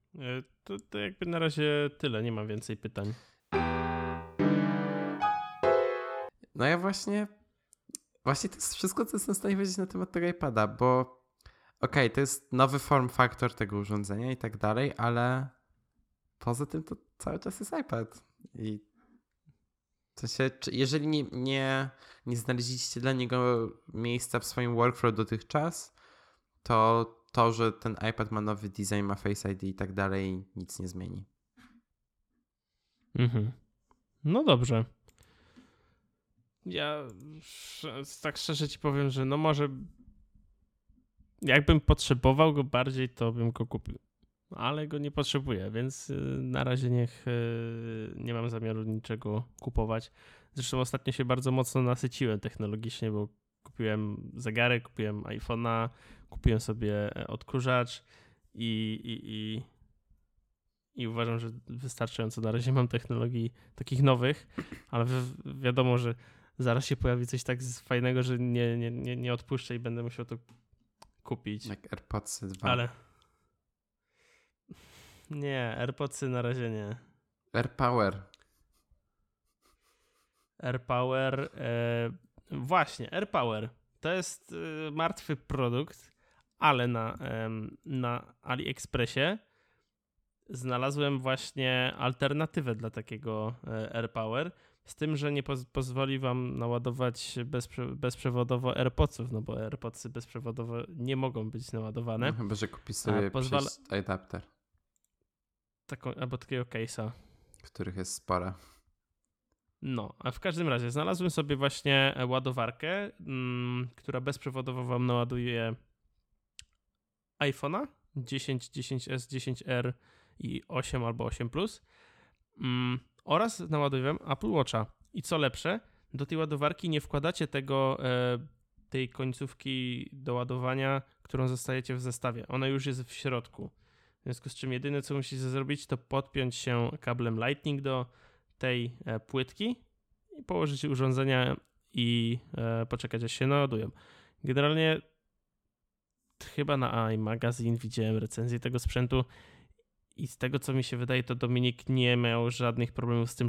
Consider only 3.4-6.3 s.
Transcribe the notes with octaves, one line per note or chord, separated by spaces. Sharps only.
E2 G4 D7
D3 E3 G3 D#4
F#5 G#5 D#6
F#4 G#4 A4 B4 C5 E5